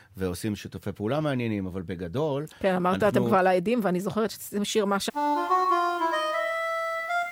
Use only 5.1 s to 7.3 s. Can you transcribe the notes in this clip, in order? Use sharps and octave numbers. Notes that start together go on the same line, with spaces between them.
D4
F4
F#4
F4
E4
D#5
E5
F5